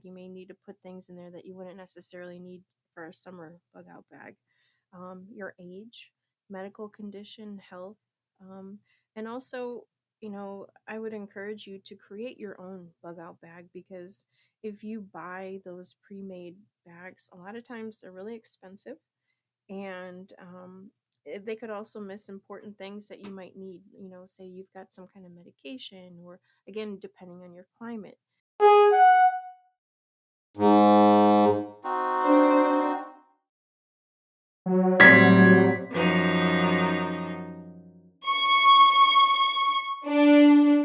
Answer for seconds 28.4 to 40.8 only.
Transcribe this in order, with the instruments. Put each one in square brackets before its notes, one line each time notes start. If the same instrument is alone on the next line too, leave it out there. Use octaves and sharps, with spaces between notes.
[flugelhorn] G#4
F#5
[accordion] G#2
[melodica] C4 D#4 F#4
[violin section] D4 C5
[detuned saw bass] F#3
[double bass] A2 C4 [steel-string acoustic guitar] G3 [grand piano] G#6 B6
[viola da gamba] F#2 F3 D#4
[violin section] C#6
D4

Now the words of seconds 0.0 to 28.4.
You may need to put things in there that you wouldn't necessarily need for a summer bug out bag. Um, your age medical condition health um, and also you know i would encourage you to create your own bug out bag because if you buy those pre-made bags a lot of times they're really expensive and um, eh, they could also miss important things that you might need you know say you've got some kind of medication or again depending on your climate